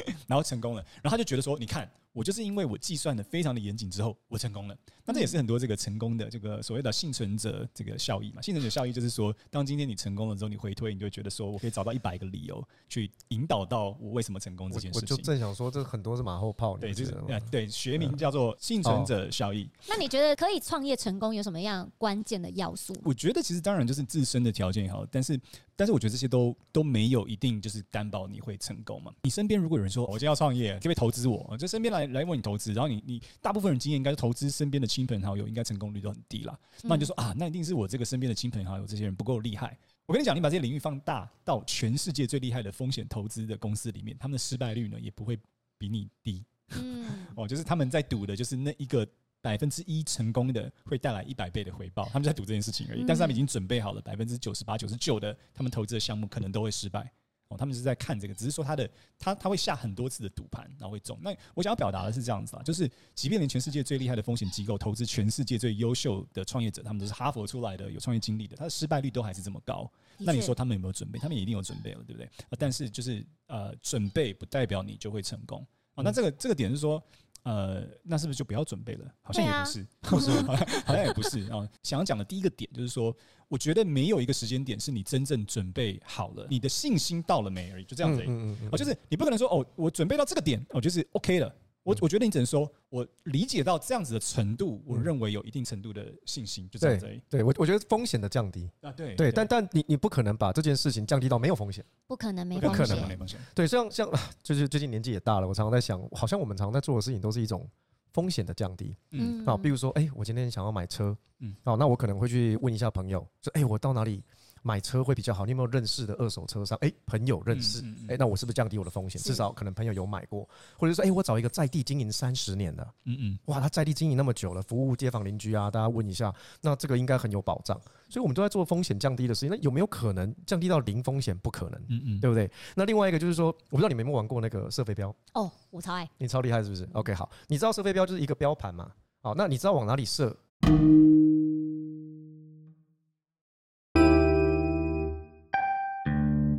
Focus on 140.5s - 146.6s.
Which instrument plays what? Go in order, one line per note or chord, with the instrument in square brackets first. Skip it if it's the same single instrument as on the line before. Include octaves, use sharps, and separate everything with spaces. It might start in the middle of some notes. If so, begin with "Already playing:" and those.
[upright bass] D#3 D#4
[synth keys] D#2 E4 G4 D#7
[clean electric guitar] G5
D2